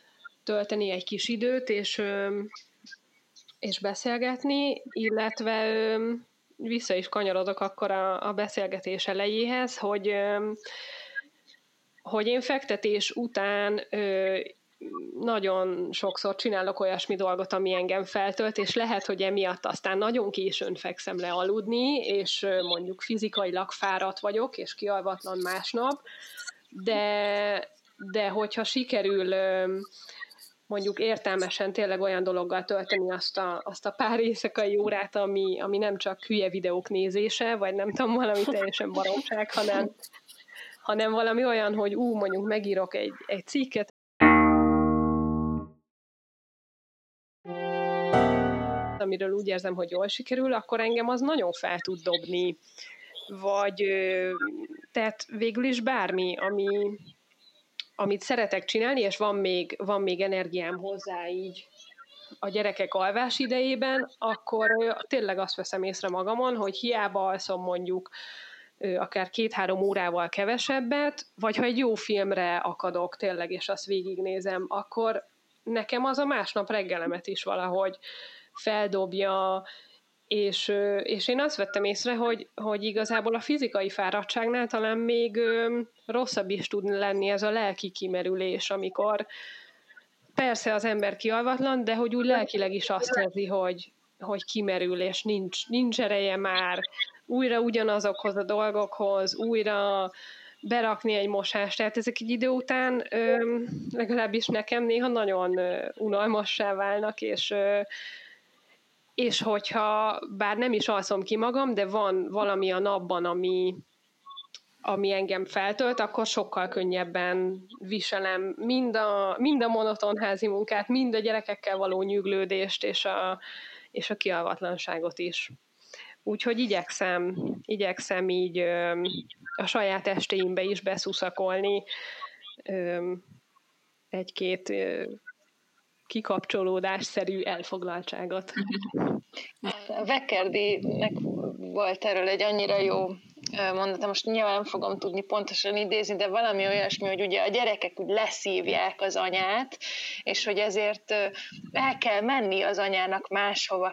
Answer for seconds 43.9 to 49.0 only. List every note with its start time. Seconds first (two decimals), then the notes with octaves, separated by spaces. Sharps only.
44.21 D#2 D#3
47.48 F3 G4
48.13 D#1 B3 A#4 D#5 E5 F#5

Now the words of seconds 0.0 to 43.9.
tölteni egy kis időt, és, és beszélgetni, illetve vissza is kanyarodok akkor a, a beszélgetés elejéhez, hogy, hogy én fektetés után nagyon sokszor csinálok olyasmi dolgot, ami engem feltölt, és lehet, hogy emiatt aztán nagyon későn fekszem le aludni, és mondjuk fizikailag fáradt vagyok, és kialvatlan másnap, de, de hogyha sikerül mondjuk értelmesen tényleg olyan dologgal tölteni azt a, azt a pár éjszakai órát, ami, ami nem csak hülye videók nézése, vagy nem tudom, valami teljesen baromság, hanem, hanem valami olyan, hogy ú, mondjuk megírok egy, egy cikket,